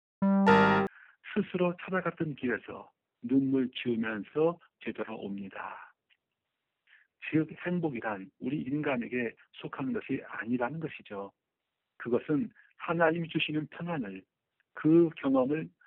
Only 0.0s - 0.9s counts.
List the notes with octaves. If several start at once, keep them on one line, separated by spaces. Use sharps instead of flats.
G3
G#1 A#4 A5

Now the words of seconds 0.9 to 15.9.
스스로 찾아갔던 길에서 눈물 지으면서 되돌아옵니다. 즉 행복이란 우리 인간에게 속한 것이 아니라는 것이죠. 그것은 하나님이 주시는 평안을 그 경험을